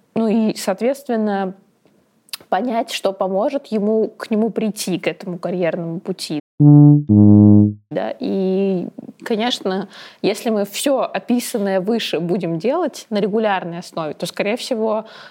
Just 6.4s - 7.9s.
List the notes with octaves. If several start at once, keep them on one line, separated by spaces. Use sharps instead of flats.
D3
G#2